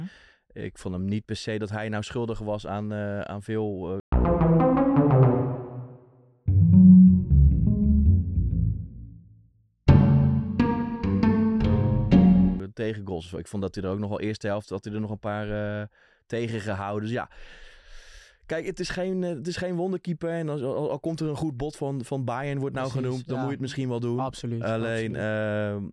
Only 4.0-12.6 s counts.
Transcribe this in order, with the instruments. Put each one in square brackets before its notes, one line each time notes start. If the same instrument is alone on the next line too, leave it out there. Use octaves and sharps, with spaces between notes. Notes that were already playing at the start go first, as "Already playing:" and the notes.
[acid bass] B1
F3
E3
C4
C#4
D3
C3
B2
[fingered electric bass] G2
E3
F#3
F1
C#2
A1
G#3
D1
F2
A#1
A1
[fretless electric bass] F2 C#3 G3 A3
A#3
G2
A3
F1 G#2
E1 F#3 A#3 C#4